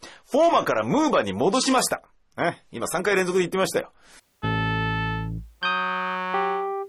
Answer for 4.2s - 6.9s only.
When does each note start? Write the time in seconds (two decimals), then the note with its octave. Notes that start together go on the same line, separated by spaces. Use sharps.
4.43 A1 A4
5.63 F#3 D#6 G6
6.34 G4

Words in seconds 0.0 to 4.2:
フォーマからムーバに戻しました。ね、今3回連続で言ってましたよ。